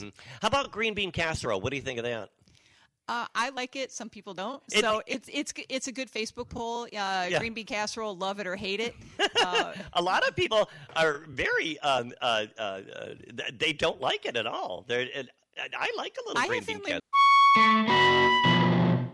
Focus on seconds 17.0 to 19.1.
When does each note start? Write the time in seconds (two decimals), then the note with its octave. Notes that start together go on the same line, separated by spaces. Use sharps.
17.13 C#6
17.56 A3
17.88 A#3 F#4 B5
18.45 B2 E3 F3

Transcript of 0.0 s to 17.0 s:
Mhm. How about green bean casserole? What do you think of that? Uh, I like it. Some people don't. It- so it- it's it's it's a good Facebook poll. Uh, Yeah. Green bean casserole, love it or hate it. Uh, A lot of people are very, um, uh, uh, uh, they don't like it at all. They're, I like a little I have family casserole.